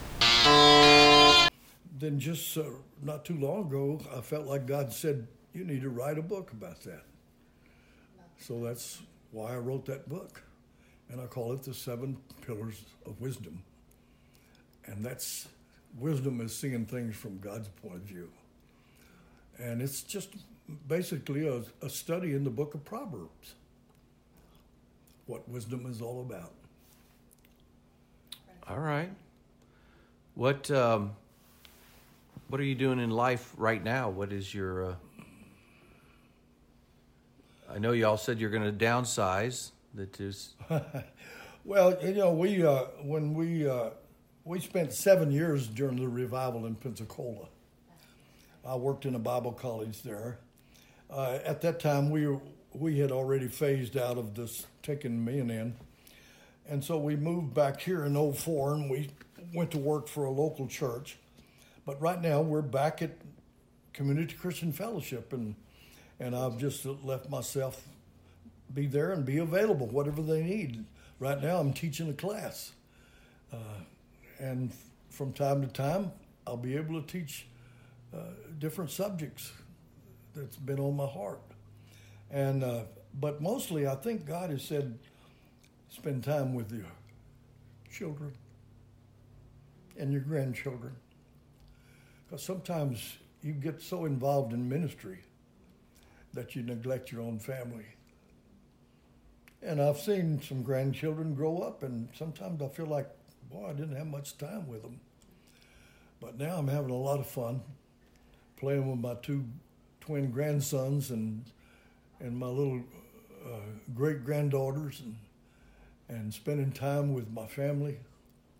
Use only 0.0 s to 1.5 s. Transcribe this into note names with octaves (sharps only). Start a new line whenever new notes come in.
A#2
D3 E4
F4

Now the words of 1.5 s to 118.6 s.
then just uh, not too long ago, I felt like God said, You need to write a book about that. So that's why I wrote that book. And I call it The Seven Pillars of Wisdom. And that's wisdom is seeing things from God's point of view. And it's just basically a, a study in the book of Proverbs, what wisdom is all about. All right. What um, what are you doing in life right now? What is your? Uh... I know y'all said you're going to downsize. That is. well, you know, we uh, when we uh, we spent seven years during the revival in Pensacola. I worked in a Bible college there. Uh, at that time, we we had already phased out of this taking men in, and so we moved back here in 04 and we went to work for a local church. But right now, we're back at Community Christian Fellowship, and and I've just left myself be there and be available, whatever they need. Right now, I'm teaching a class. Uh, and from time to time, I'll be able to teach uh, different subjects that's been on my heart. And uh, but mostly, I think God has said, spend time with your children and your grandchildren, because sometimes you get so involved in ministry that you neglect your own family. And I've seen some grandchildren grow up, and sometimes I feel like, boy, I didn't have much time with them. But now I'm having a lot of fun playing with my two twin grandsons and and my little uh, great granddaughters and and spending time with my family.